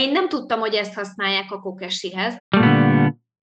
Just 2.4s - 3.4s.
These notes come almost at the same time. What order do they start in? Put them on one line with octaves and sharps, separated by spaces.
G3 A3 A#2 B3 D3